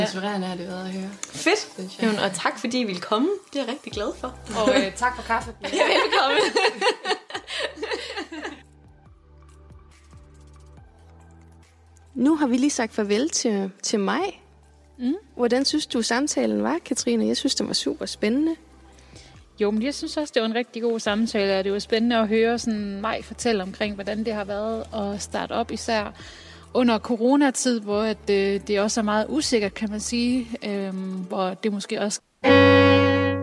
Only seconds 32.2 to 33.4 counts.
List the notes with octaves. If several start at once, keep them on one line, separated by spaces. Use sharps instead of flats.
G2 C#4 B4